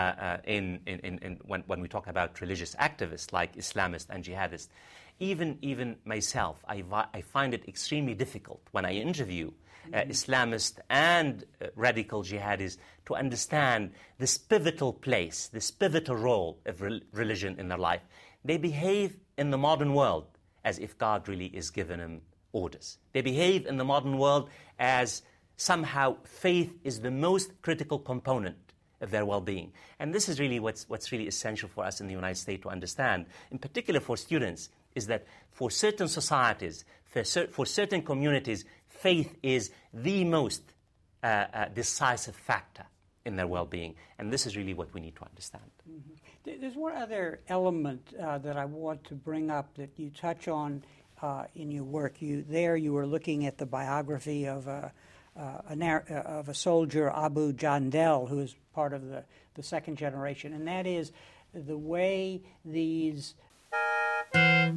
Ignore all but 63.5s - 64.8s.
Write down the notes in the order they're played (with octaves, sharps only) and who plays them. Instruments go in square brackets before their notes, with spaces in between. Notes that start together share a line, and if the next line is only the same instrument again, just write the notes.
[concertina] A#4 D#5 G#5
[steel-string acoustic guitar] E3 [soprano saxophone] C5 [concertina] F#5 F6 F#6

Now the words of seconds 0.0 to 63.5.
in, in, in, when, when we talk about religious activists like Islamists and jihadists. Even, even myself, I, I find it extremely difficult when I interview uh, mm-hmm. Islamists and uh, radical jihadists to understand this pivotal place, this pivotal role of re- religion in their life. They behave in the modern world as if God really is giving them orders. They behave in the modern world as somehow faith is the most critical component of their well-being. And this is really what's, what's really essential for us in the United States to understand, in particular for students, is that for certain societies, for, cer- for certain communities, faith is the most uh, uh, decisive factor in their well-being. And this is really what we need to understand. Mm-hmm. There's one other element uh, that I want to bring up that you touch on uh, in your work. You there you were looking at the biography of a, uh, a uh, of a soldier, Abu Jandal, who is part of the, the second generation, and that is the way these